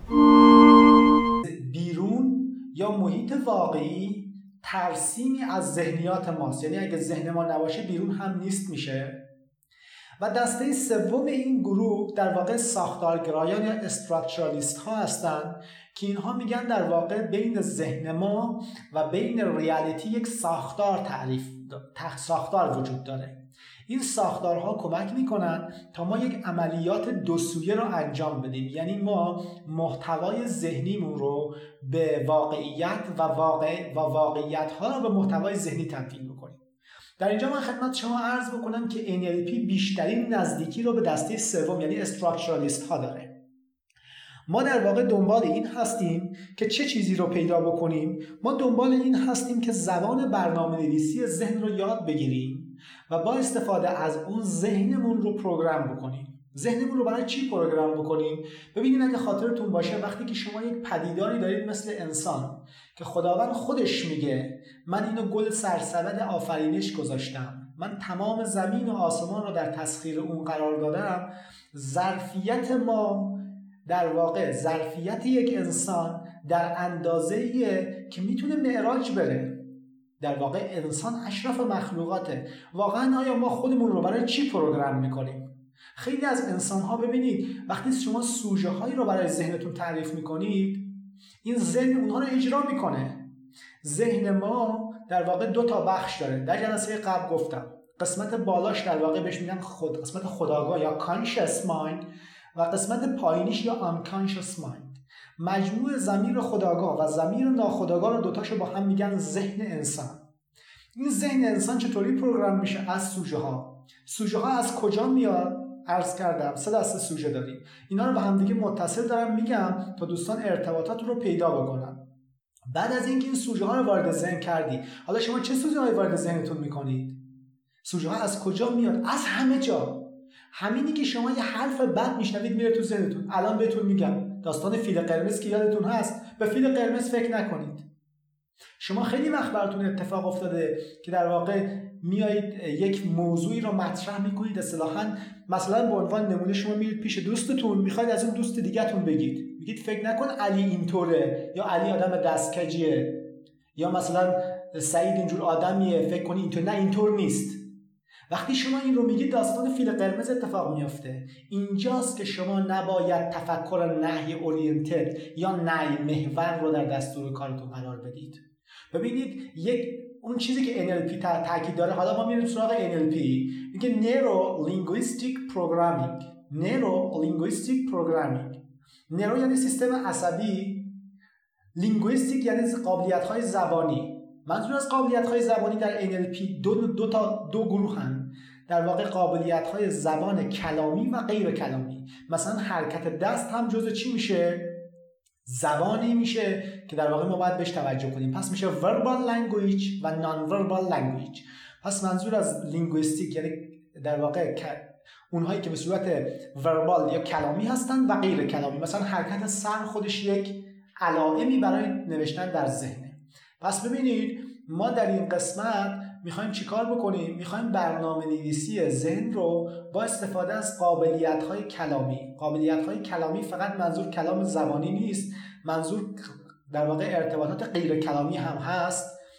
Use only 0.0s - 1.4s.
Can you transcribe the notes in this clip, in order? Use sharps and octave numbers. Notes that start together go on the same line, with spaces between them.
A#3 D4 C6